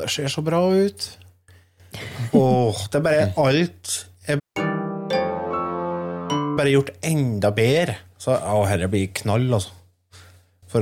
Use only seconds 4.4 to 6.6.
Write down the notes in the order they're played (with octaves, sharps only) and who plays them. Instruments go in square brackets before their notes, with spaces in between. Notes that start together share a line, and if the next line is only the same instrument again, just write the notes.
[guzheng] D#3 E3 D5 [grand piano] G3 [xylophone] C#7 F7
[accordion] F2 F3 [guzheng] A3 C#5 [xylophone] C5 G5
[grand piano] C#6 E6
[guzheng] D3 C5 [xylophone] B5